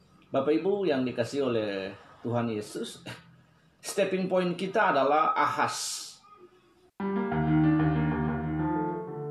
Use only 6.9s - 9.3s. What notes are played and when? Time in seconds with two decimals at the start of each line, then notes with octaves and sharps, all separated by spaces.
7.00 G3
7.16 A#3
7.31 D#2
7.47 D#3
7.64 D4
7.79 D#2
7.95 A#3
8.11 D#2
8.28 D#2
8.43 D#3
8.59 F3
8.76 A3
8.92 A3
9.07 D3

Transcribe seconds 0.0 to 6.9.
Bapak Ibu yang dikasih oleh Tuhan Yesus, stepping point kita adalah Ahas